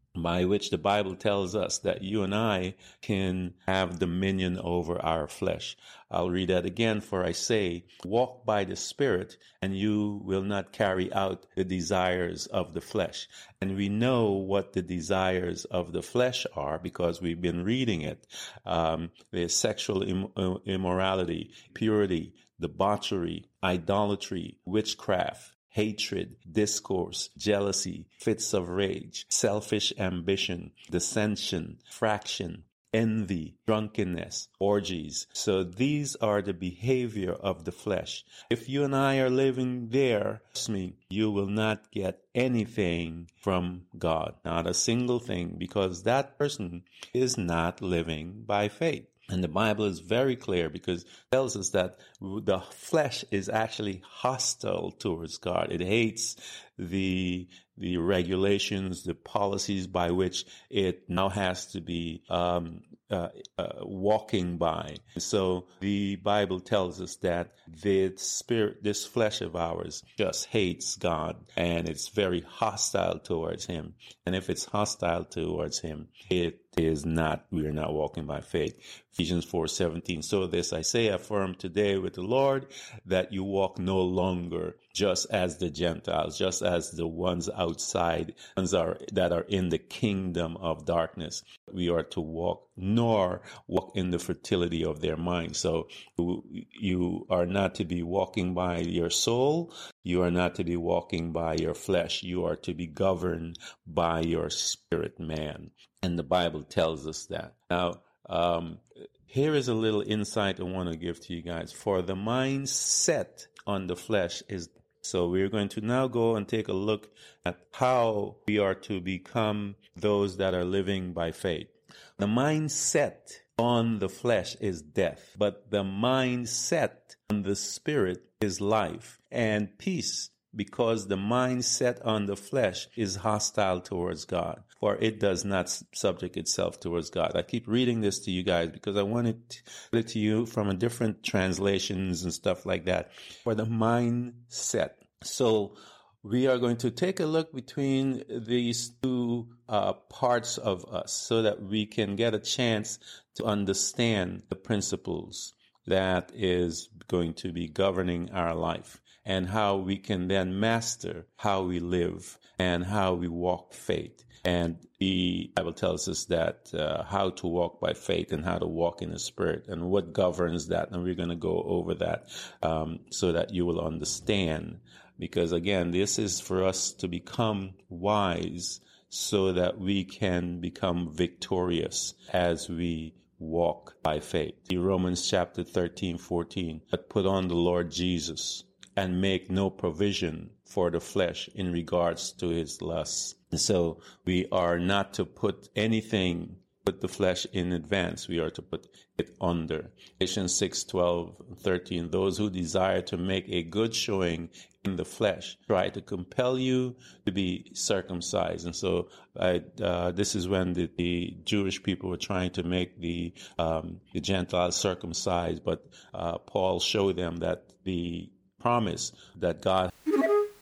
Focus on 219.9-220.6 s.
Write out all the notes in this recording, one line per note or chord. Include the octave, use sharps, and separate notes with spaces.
D#4
G#4
C#4
E5
G#4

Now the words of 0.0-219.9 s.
by which the Bible tells us that you and I can have dominion over our flesh. I'll read that again, for I say, walk by the Spirit and you will not carry out the desires of the flesh. And we know what the desires of the flesh are because we've been reading it. Um, there's sexual Im- uh, immorality, purity, debauchery, idolatry, witchcraft, hatred, discourse, jealousy, fits of rage, selfish ambition, dissension, fraction, envy, drunkenness, orgies. So these are the behavior of the flesh. If you and I are living there, me, you will not get anything from God. Not a single thing because that person is not living by faith. And the Bible is very clear because it tells us that the flesh is actually hostile towards God. It hates the the regulations, the policies by which it now has to be um, uh, uh, walking by. So the Bible tells us that this spirit, this flesh of ours, just hates God, and it's very hostile towards Him. And if it's hostile towards Him, it is not. We are not walking by faith. Ephesians four seventeen. So this I say, affirm today with the Lord that you walk no longer just as the Gentiles, just as the ones outside, ones are, that are in the kingdom of darkness. We are to walk, nor walk in the fertility of their mind. So you are not to be walking by your soul. You are not to be walking by your flesh. You are to be governed by your spirit man. And the Bible tells us that. Now, um, here is a little insight I want to give to you guys. For the mind set on the flesh is so we're going to now go and take a look at how we are to become those that are living by faith. The mindset on the flesh is death, but the mindset on the spirit is life and peace because the mind set on the flesh is hostile towards God, for it does not subject itself towards God. I keep reading this to you guys because I want it to you from a different translations and stuff like that. For the mindset. So we are going to take a look between these two uh, parts of us so that we can get a chance to understand the principles that is going to be governing our life and how we can then master how we live and how we walk faith. And the Bible tells us that uh, how to walk by faith and how to walk in the Spirit and what governs that. And we're going to go over that um, so that you will understand. Because again, this is for us to become wise so that we can become victorious as we walk by faith. In Romans chapter 13, 14, but put on the Lord Jesus and make no provision for the flesh in regards to his lusts. So we are not to put anything put the flesh in advance. We are to put it under. Galatians 6, 12, 13. Those who desire to make a good showing in the flesh try to compel you to be circumcised. And so I, uh, this is when the, the, Jewish people were trying to make the, um, the Gentiles circumcised, but uh, Paul showed them that the promise that God